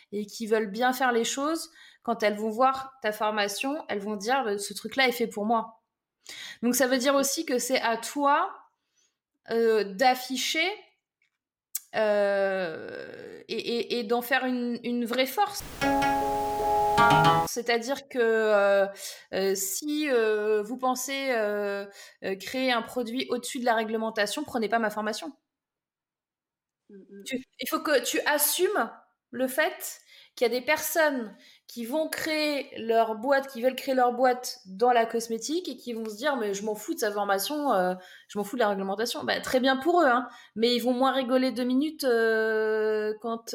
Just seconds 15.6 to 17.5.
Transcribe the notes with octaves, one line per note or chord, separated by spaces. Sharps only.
C#4 G#4 C#5 E5 G#5
C#4
G#4 C#5 E5 G#5
G#4 C#5 E5 G#5
A#3 G#4 C#5 E5 G#5
D#3
E3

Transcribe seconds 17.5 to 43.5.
C'est-à-dire que euh, euh si vous pensez créer un produit au-dessus de la réglementation, prenez pas ma formation. Mm, mm. il faut que tu assumes le fait qu'il y a des personnes qui vont créer leur boîte, qui veulent créer leur boîte dans la cosmétique et qui vont se dire mais je m'en fous de sa formation, euh, je m'en fous de la réglementation. Bah, très bien pour eux, hein, mais ils vont moins rigoler deux minutes euh, quand